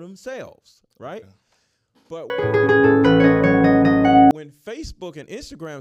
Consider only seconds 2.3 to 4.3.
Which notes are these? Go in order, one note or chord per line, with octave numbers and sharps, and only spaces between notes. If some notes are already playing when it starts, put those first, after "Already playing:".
Already playing: B4 C#5
A2 G#4
G#4
C#4
G#4
A2 A4
A1 B4
C#4 C#5 D#5
F#3 C#5
F#3 D#5
F#3 D#5
C#4 F#5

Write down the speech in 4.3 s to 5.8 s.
when Facebook and Instagram